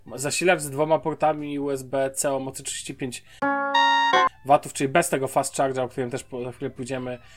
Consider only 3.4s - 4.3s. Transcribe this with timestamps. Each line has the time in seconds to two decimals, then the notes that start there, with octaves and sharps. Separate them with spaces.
3.42 C#4
3.74 A#5
4.13 F#4 C5 F#5 A5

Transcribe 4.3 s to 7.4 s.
W, czyli bez tego fast charger, o którym też po, za chwilę pójdziemy,